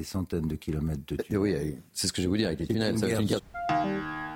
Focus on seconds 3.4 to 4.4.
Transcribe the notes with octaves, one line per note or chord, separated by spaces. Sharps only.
F5
D#2
G3
G#6